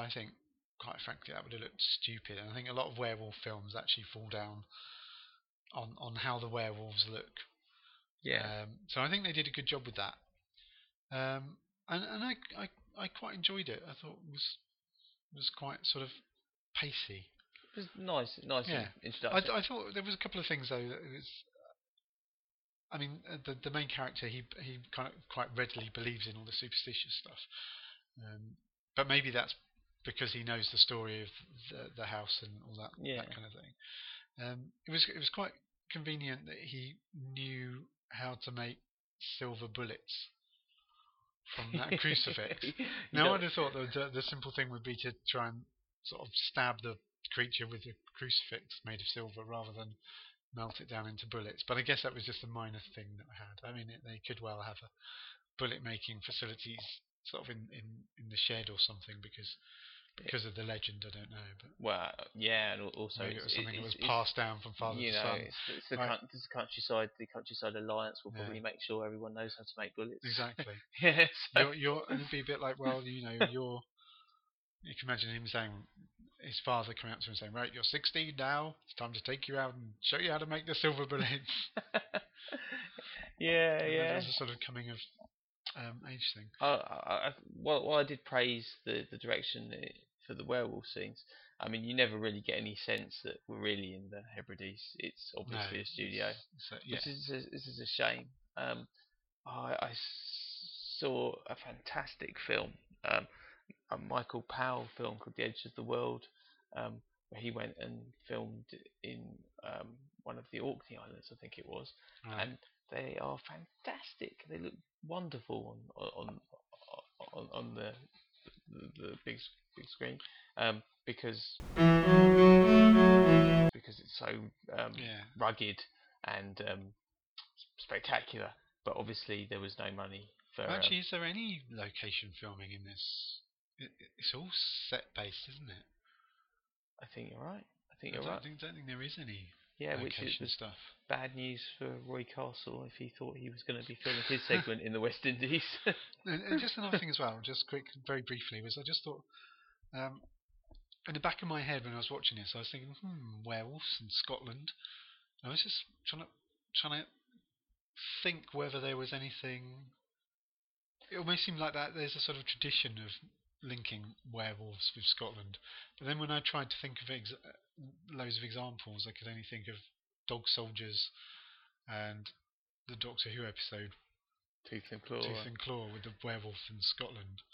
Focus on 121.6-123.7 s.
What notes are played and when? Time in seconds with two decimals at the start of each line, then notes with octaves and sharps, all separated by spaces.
121.76 E3
122.06 F#3
122.36 F#3
122.65 A3
122.96 F#3
123.26 E3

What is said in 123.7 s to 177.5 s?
because it's so um, yeah. rugged and um, spectacular. But obviously there was no money for. Actually, is there any location filming in this? It, it's all set based, isn't it? I think you're right. I think I you're don't right. think, don't think there is any Yeah, which is was stuff. bad news for Roy Castle if he thought he was going to be filming his segment in the West Indies. And, and just another thing as well, just quick, very briefly, was I just thought, um, in the back of my head when I was watching this, I was thinking, hmm, werewolves in Scotland. I was just trying to trying to think whether there was anything it almost seemed like that there's a sort of tradition of linking werewolves with Scotland. But then when I tried to think of ex- loads of examples, I could only think of dog soldiers and the Doctor Who episode Tooth and Claw. Tooth and Claw with the werewolf in Scotland.